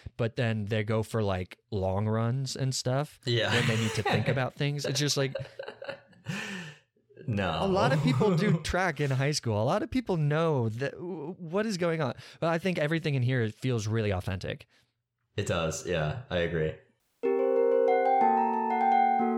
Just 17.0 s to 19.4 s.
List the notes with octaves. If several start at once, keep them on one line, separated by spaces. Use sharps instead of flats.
C4 G4 A#4
C5
A#4
C5
F#5
G5
A#3 F#4 A4 A5
A#5
A5
F#5
G5
F#5
A#3 F#4 A4